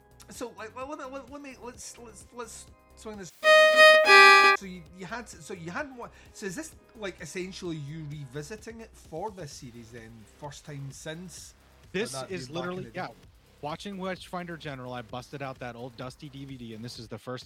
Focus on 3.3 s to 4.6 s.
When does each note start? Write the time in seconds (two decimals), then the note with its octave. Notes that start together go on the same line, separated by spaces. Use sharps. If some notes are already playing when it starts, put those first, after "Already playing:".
3.44 D#5
3.76 D#5
4.06 G4 G#5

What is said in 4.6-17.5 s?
So you, you had so you had one. So is this like essentially you revisiting it for this series then? First time since. This is you back in literally yeah. day? Watching Witchfinder General, I busted out that old dusty DVD, and this is the first